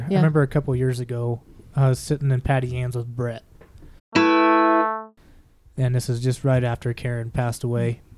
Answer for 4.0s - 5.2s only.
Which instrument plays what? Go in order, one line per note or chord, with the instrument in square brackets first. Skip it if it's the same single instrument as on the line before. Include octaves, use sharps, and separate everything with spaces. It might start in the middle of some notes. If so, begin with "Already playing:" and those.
[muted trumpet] A3 [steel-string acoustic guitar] E4 B4 E5